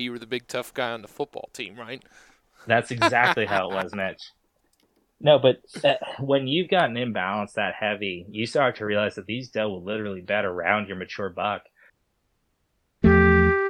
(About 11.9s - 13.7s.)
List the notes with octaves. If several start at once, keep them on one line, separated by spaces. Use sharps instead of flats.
E2 F3 A3 G4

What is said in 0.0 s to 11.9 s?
You were the big tough guy on the football team, right? That's exactly how it was, Mitch. No, but uh, when you've got an imbalance that heavy, you start to realize that these doe will literally bet around your mature buck.